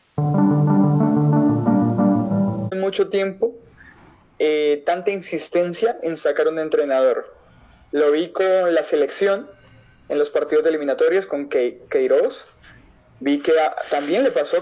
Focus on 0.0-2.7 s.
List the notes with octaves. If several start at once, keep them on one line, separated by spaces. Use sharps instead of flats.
D3
G3 D4
D3
G3 D4
D3
A3 D4
D3
A3 D4
A#2
G3 A#3 D4
A#2
G3 A#3 D4
A2
E3 G3
A2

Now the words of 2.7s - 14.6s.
en mucho tiempo eh, tanta insistencia en sacar un entrenador. Lo vi con la selección en los partidos de eliminatorios con Queiroz, Vi que también le pasó